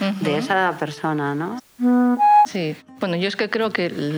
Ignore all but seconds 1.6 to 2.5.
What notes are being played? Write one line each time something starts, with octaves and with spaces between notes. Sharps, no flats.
B3
G#5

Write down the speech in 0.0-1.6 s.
de esa persona, ¿no?